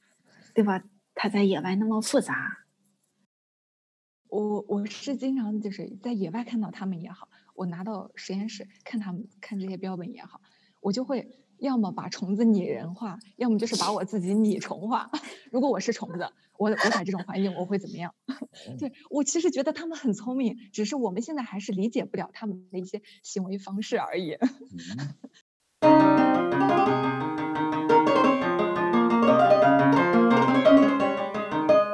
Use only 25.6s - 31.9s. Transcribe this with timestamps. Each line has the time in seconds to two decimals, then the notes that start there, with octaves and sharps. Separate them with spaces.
25.82 C#3 D#4
26.00 G3
26.17 C4
26.34 F3
26.52 C#3
26.60 G4
26.69 G#3 F4
26.77 G4
26.86 C3 G#4
27.03 C3
27.20 D#3
27.38 D#3
27.55 D#3
27.72 D#3
27.89 D#3 A#4
28.06 D#3 C#5
28.15 C5
28.24 C4 C#5
28.41 F3
28.59 G#3
28.76 F3
28.93 A#3
29.10 A#3
29.22 C#5
29.27 C3 D#5
29.39 F5
29.44 G3
29.50 D#5
29.62 C#3 F5
29.79 C#3
29.92 A#4
29.96 F3 C5
30.13 A#3
30.30 C3 C5
30.37 A#4
30.42 C5
30.48 C4
30.54 C#5
30.65 C#4 D#5
30.77 C#5
30.82 G#3
30.88 C5
31.00 G3 C#5
31.17 G3
31.34 G#3
31.51 D#3
31.69 G#3 D#5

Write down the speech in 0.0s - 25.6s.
对吧？它在野外那么复杂。我我是经常就是在野外看到它们也好，我拿到实验室看他们看这些标本也好，我就会要么把虫子拟人化，要么就是把我自己拟虫化。如果我是虫子，我我在这种环境我会怎么样？对我其实觉得他们很聪明，只是我们现在还是理解不了他们的一些行为方式而已。